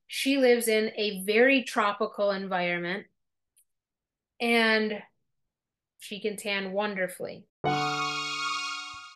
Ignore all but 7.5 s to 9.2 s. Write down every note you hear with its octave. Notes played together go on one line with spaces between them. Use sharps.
D3 F#5 C#6 D#6 F6